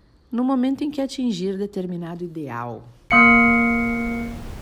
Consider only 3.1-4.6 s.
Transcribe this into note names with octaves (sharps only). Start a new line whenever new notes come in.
A#3 F5 C#7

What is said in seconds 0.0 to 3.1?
no momento em que atingir determinado ideal,